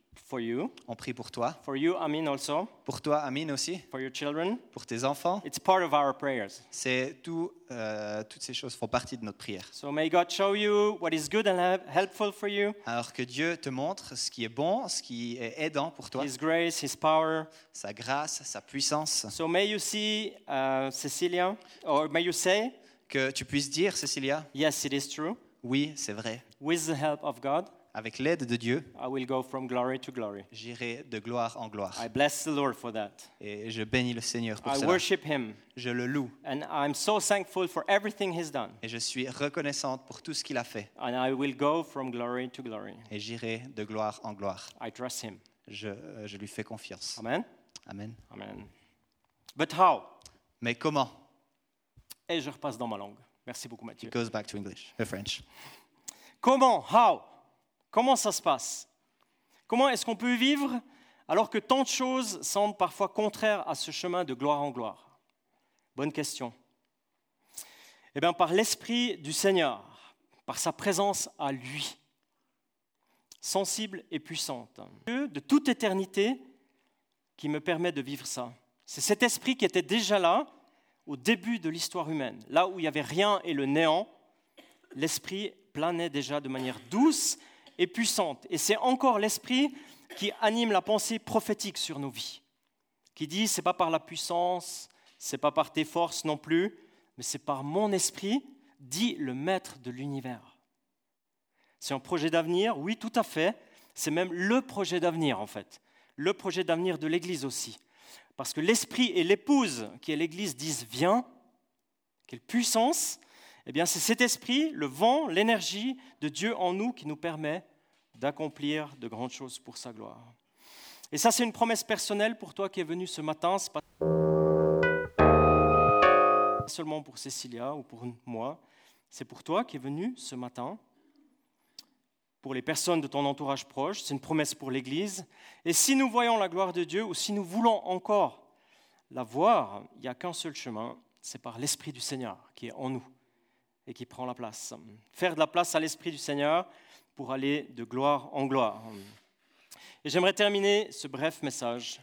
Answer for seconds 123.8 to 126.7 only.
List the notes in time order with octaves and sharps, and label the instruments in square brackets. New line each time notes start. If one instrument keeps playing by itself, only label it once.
[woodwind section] D#2 E3
[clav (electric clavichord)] B4
[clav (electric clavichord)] D#2 A3 G#5 [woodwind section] G#2 F5 D#6
[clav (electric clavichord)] F#4 C#5 D5